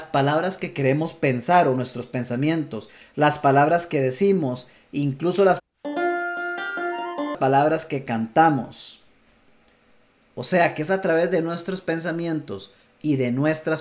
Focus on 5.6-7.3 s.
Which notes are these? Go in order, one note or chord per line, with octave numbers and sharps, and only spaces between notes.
D4
F4 F6
F4
G4
F4 F6
A#5
F4
C6
D4 C6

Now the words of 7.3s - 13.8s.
palabras que cantamos. O sea que es a través de nuestros pensamientos y de nuestras